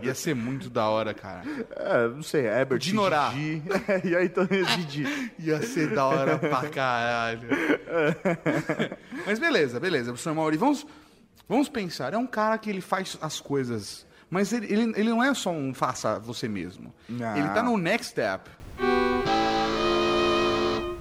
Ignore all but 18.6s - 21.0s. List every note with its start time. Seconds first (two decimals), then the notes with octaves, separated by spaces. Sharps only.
18.79 B3 F#4 G4
19.26 A3 C#4 E4 G5
19.76 F4 D#5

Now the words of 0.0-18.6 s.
Ia ser muito da hora, cara. É, não sei, Herbert, Dinorá. Didi. e aí, então, Didi. Ia ser da hora pra caralho. Mas beleza, beleza, professor Mauri. Vamos, vamos pensar. É um cara que ele faz as coisas. Mas ele, ele, ele não é só um faça você mesmo. Não. Ele tá no next step.